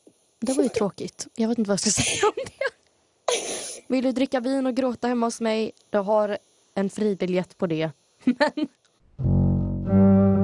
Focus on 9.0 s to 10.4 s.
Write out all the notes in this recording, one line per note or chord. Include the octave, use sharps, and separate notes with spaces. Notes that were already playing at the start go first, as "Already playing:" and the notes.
F#1
G2 G3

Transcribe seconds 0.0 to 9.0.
Det var ju tråkigt. Jag vet inte vad jag ska säga om det. Vill du dricka vin och gråta hemma hos mig? Du har en fribiljett på det. Men